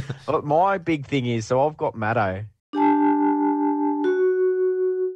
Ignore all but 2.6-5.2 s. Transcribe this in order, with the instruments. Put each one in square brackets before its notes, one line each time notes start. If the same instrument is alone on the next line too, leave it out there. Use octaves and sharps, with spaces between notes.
[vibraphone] D4 G4 G#5 A5
F#4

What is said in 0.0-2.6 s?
but uh, my big thing is, so I've got Matto